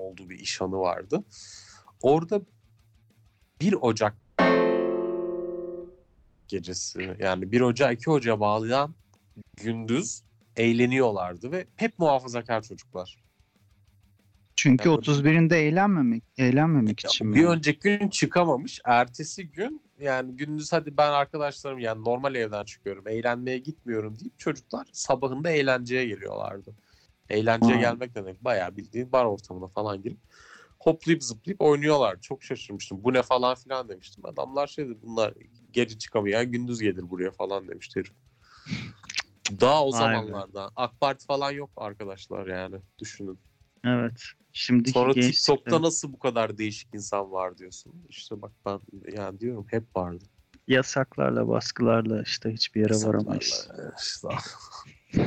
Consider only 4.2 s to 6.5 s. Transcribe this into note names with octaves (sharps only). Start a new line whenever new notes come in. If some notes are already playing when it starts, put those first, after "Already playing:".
F3 F#3 A3 C4 A4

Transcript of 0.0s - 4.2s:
olduğu bir işhanı vardı. Orada 1 Ocak